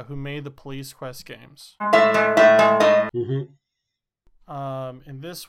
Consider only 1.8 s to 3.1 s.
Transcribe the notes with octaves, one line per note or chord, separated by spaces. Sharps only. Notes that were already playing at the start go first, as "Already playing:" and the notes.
Already playing: G#3
A2 E5
G#3
A2 E5
G#3
A2 D#5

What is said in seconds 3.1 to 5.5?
hmm um, and this